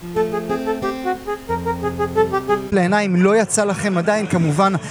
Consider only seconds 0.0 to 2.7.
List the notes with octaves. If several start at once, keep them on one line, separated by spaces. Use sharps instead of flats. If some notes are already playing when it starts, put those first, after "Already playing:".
Already playing: F3
A3 A4
G#4
C4 G#4
A4
C4 G4
F#4
C4
G#4
F2 A#4
A#4
C3 G#4
G#4
G3 A4
G4
G3 G#4